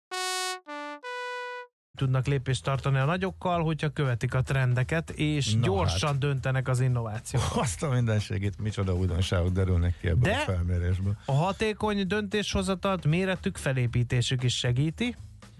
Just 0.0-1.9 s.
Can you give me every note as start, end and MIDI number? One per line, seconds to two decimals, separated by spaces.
0.12 0.54 66
0.68 0.95 62
1.04 1.62 71